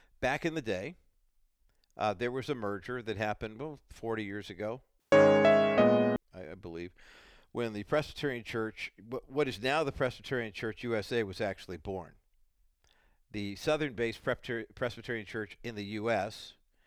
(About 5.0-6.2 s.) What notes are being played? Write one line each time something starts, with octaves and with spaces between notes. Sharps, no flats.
G#2 D#3 G#3 C#4 C#5
E5
A#2 G#3 B3 D#5